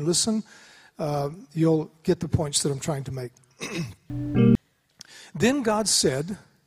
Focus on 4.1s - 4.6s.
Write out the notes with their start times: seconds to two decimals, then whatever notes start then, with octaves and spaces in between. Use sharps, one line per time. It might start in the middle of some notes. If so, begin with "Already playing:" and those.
Already playing: B2 D4
4.35 B2 G3 A#3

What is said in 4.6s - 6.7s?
then God said,